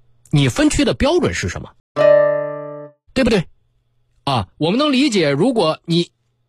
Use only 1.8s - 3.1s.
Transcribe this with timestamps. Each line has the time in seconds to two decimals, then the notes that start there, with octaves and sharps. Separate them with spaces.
1.96 D3 D5 D#5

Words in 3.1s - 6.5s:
对不对？啊，我们能理解，如果你。